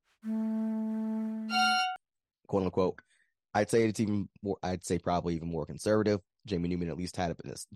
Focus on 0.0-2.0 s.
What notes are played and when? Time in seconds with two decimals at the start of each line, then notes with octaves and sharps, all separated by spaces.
0.24 A3
1.51 F#5 F6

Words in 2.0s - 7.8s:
quote unquote. I'd say it's even more. I'd say probably even more conservative. Jamie Newman at least had a